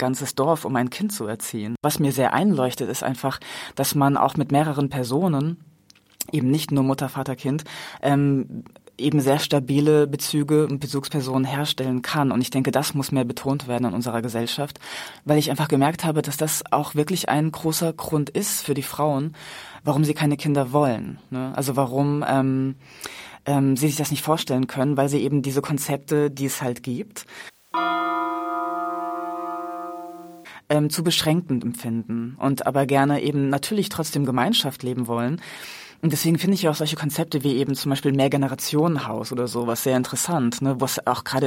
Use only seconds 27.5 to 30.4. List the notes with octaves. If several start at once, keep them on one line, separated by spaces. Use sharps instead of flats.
F3 E4 F5 B5 D6 D#6 F6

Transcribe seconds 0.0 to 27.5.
ganzes Dorf, um ein Kind zu erziehen. Was mir sehr einleuchtet, ist einfach, dass man auch mit mehreren Personen eben nicht nur Mutter, Vater, Kind, ähm, eben sehr stabile Bezüge und Bezugspersonen herstellen kann. Und ich denke, das muss mehr betont werden in unserer Gesellschaft, weil ich einfach gemerkt habe, dass das auch wirklich ein großer Grund ist für die Frauen, warum sie keine Kinder wollen. Ne? Also warum ähm, ähm, sie sich das nicht vorstellen können, weil sie eben diese Konzepte, die es halt gibt,